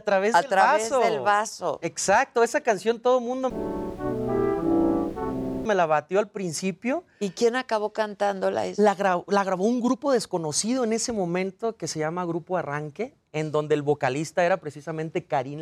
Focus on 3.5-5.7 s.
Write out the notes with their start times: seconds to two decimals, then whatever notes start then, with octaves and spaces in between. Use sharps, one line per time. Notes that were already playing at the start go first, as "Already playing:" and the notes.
Already playing: A1 G2 F#3 A3
3.98 B1 B2 A3 D4 F#4
4.27 E4 G4
4.56 A1 G2 E3
5.15 C2 C3 F#3 A3 F#4 A4